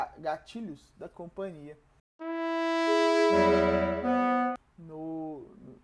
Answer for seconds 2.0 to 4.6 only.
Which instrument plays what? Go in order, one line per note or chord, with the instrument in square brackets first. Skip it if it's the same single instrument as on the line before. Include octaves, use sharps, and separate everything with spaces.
[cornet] E4
[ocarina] G#4
[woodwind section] E2 F#3 G3
[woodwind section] B3 [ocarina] C5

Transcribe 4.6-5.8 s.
no,